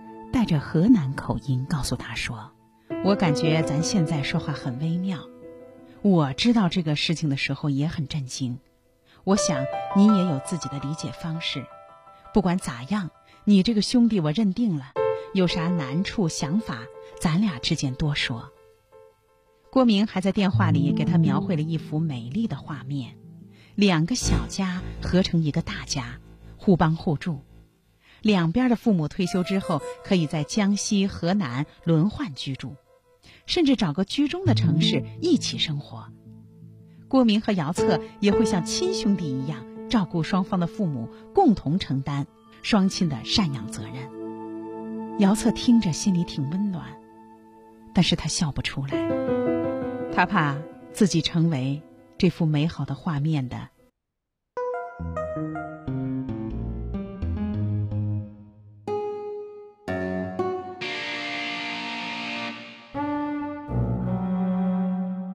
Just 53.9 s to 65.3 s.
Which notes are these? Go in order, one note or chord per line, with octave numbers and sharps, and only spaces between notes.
B4
F5
E2
D#5
D#3
F5
C3
A2
A#1
G3
E2
G#3
G#2
G#2
G#4
F#2
F#4
A#3 D4
D4
B1 A#2
F#3 G3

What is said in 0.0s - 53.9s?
带着河南口音告诉他说：“我感觉咱现在说话很微妙，我知道这个事情的时候也很震惊。”我想你也有自己的理解方式，不管咋样，你这个兄弟我认定了，有啥难处想法，咱俩之间多说。郭明还在电话里给他描绘了一幅美丽的画面：两个小家合成一个大家，互帮互助，两边的父母退休之后，可以在江西、河南轮换居住，甚至找个居中的城市一起生活。郭明和姚策也会像亲兄弟一样照顾双方的父母，共同承担双亲的赡养责任。姚策听着心里挺温暖，但是他笑不出来，他怕自己成为这幅美好的画面的